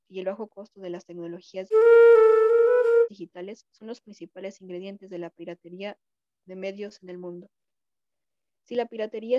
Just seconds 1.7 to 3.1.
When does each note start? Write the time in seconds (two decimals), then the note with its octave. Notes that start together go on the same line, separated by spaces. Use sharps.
1.72 A4
1.82 A#4
2.15 A4
2.49 A#4
2.67 B4
2.84 A#4